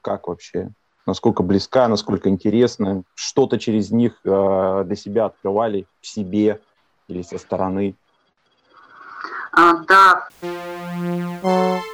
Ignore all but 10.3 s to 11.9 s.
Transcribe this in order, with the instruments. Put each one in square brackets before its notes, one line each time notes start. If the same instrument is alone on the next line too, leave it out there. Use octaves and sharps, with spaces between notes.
[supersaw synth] F3
[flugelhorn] F#3 [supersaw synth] A4 C6